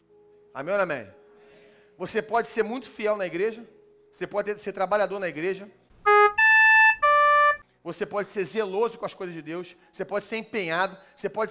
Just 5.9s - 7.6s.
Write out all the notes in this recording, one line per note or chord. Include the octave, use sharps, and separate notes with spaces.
G#4
A5
D5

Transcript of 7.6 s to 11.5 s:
você pode ser zeloso com as coisas de Deus, você pode ser empenhado, você pode